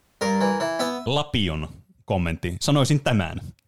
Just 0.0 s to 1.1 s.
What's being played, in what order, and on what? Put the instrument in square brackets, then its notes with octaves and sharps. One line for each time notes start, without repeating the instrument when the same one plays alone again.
[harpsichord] G2 A#4
E3
E3
B3 E5